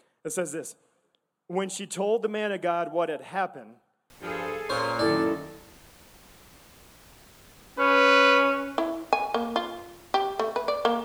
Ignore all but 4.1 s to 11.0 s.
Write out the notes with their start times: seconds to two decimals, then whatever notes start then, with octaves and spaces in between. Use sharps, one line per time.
4.21 G2 F3 G#4 A4
4.69 A#2 C#4 C5
4.99 F#2 D#3 E4 A4 D5
7.79 C#4 B4
8.78 E4
9.13 G#5
9.34 A#3
9.56 F4
10.14 G4
10.39 A3
10.56 B4
10.68 D5
10.85 A#3